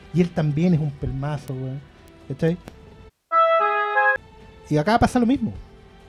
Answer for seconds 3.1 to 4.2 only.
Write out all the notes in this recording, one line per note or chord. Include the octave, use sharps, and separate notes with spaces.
E5
G#4
C5 G#5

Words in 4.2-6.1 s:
Y acá pasa lo mismo.